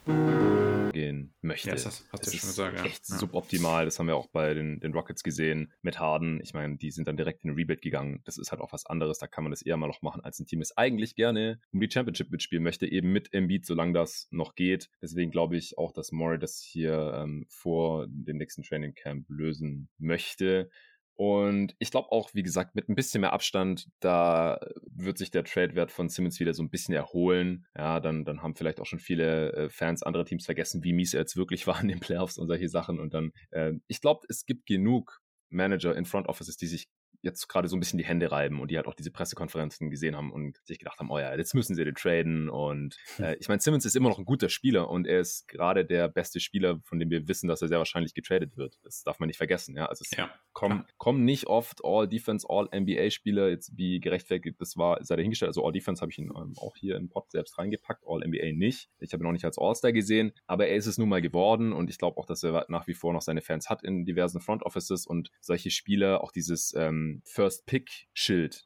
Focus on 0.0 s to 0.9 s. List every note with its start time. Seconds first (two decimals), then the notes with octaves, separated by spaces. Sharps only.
0.08 B2 D#3
0.27 B2
0.31 C#3
0.40 G#2
0.55 G#3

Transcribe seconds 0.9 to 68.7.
gehen möchte. Ja, das hast du ja schon gesagt. Ja. Echt ja. suboptimal. Das haben wir auch bei den, den Rockets gesehen mit Harden. Ich meine, die sind dann direkt in Rebate gegangen. Das ist halt auch was anderes. Da kann man das eher mal noch machen, als ein Team, das eigentlich gerne um die Championship mitspielen möchte, eben mit Embiid, solange das noch geht. Deswegen glaube ich auch, dass Murray das hier ähm, vor dem nächsten Training Camp lösen möchte. Und ich glaube auch, wie gesagt, mit ein bisschen mehr Abstand, da wird sich der Trade-Wert von Simmons wieder so ein bisschen erholen. Ja, dann, dann haben vielleicht auch schon viele äh, Fans anderer Teams vergessen, wie mies er jetzt wirklich war in den Playoffs und solche Sachen. Und dann, äh, ich glaube, es gibt genug Manager in Front Offices, die sich jetzt gerade so ein bisschen die Hände reiben und die halt auch diese Pressekonferenzen gesehen haben und sich gedacht haben, oh ja, jetzt müssen sie den traden. Und äh, ich meine, Simmons ist immer noch ein guter Spieler und er ist gerade der beste Spieler, von dem wir wissen, dass er sehr wahrscheinlich getradet wird. Das darf man nicht vergessen. Ja, also es ja, kommen, kommen nicht oft All-Defense, All-NBA-Spieler, jetzt wie gerechtfertigt das war, sei dahingestellt. Also All-Defense habe ich ihn ähm, auch hier im Pod selbst reingepackt, All-NBA nicht. Ich habe ihn noch nicht als All-Star gesehen, aber er ist es nun mal geworden und ich glaube auch, dass er nach wie vor noch seine Fans hat in diversen Front Offices und solche Spieler, auch dieses ähm, First Pick Schild.